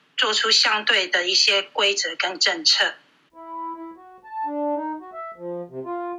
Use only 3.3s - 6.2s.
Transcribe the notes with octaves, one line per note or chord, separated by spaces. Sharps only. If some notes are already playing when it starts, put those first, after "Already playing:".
E4
E4
F#4
A5
D4
D#4
F#4
E5
F3
C3
F4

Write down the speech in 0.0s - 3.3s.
做出相对的一些规则跟政策。